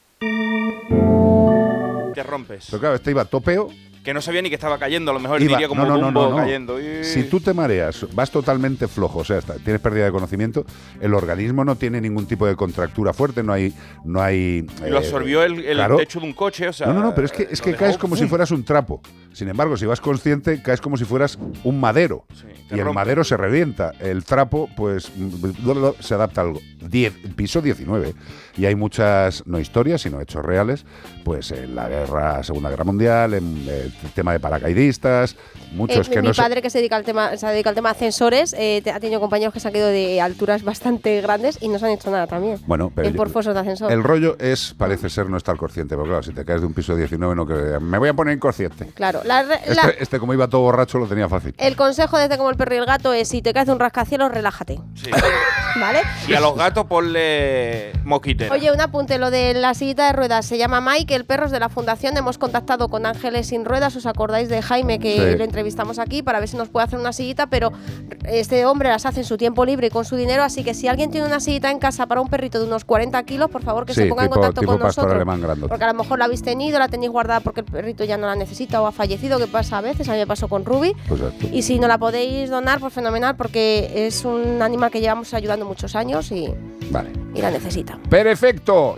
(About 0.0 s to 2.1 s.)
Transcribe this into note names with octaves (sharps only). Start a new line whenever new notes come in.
A3 A#5 D6
F#2 B2 D3 F3 G3 A3
F#4 D5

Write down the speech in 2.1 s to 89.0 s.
Te rompes. Pero claro, este iba topeo que no sabía ni que estaba cayendo. A lo mejor Iba- diría como no, no, Dumbo cayendo. Y- Si tú te mareas, vas totalmente flojo, o sea, tienes pérdida de conocimiento, el organismo no tiene ningún tipo de contractura fuerte, no hay... No hay Lo eh, absorbió el, el claro. techo de un coche, o sea. no, no, no, pero es que, es que dejó, caes como si fueras un trapo. Sin embargo, si vas consciente, caes como si fueras un madero. y el madero se revienta. El trapo, pues, se adapta al 10, piso 19. Y hay muchas, no historias, sino hechos reales, pues en la guerra, Segunda Guerra Mundial, en el tema de paracaidistas, muchos Eh, que mi no se- padre que se dedica al tema, se dedica al tema ascensores, eh, ha tenido compañeros que se han caído de alturas bastante grandes y no se han hecho nada también. Bueno, pero en por fosos de ascensor. el rollo es, parece ser, no estar consciente. Porque claro, si te caes de un piso 19, no que me voy a poner inconsciente. Claro, la re- la- Este, este, como iba todo borracho, lo tenía fácil. el consejo desde como el perro y el gato es si te caes de un rascacielos, relájate. Sí. ¿Vale? Y a los gatos ponle Oye, un apunte, lo de la sillita de ruedas se llama Mike, el perro es de la fundación. Hemos contactado con Ángeles Sin Ruedas, ¿os acordáis de Jaime que Sí. le entrevistamos aquí para ver si nos puede hacer una sillita? Pero este hombre las hace en su tiempo libre y con su dinero, así que si alguien tiene una sillita en casa para un perrito de unos 40 kilos, por favor que Sí, se ponga tipo- en contacto con nosotros. Porque a lo mejor la habéis tenido, la tenéis guardada porque el perrito ya no la necesita o ha fallecido, que pasa a veces, a mí me pasó con Ruby. Pues. Y si no la podéis donar, pues fenomenal, porque es un animal que llevamos ayudando muchos años y, Vale. y la necesita. Perfecto.